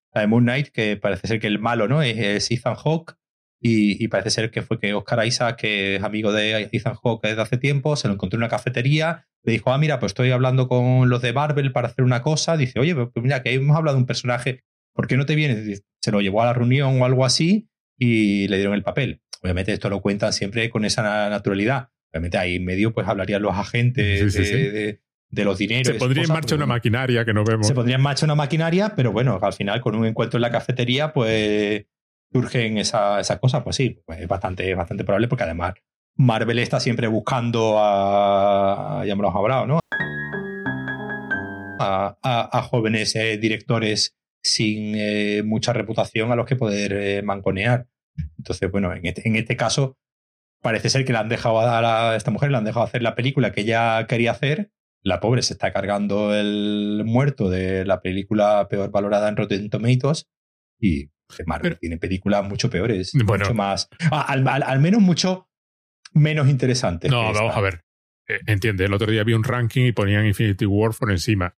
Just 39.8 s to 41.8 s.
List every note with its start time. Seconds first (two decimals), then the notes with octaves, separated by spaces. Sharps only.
39.92 G#6
40.00 D2 A#6
40.33 G3 G#6
40.65 C2 G#6
40.88 G#6
40.99 G#3
41.10 G#6
41.31 G2 G6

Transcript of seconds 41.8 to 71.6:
A, jóvenes eh, directores sin eh, mucha reputación a los que poder eh, manconear. Entonces, bueno, en este, en este caso, parece ser que le han dejado a, esta mujer, le han dejado hacer la película que ella quería hacer. La pobre se está cargando el muerto de la película peor valorada en Rotten Tomatoes y Marvel tiene películas mucho peores, mucho más, al, menos mucho menos interesantes. No, vamos a ver. Eh, entiende, el otro día vi un ranking y ponían Infinity War por encima.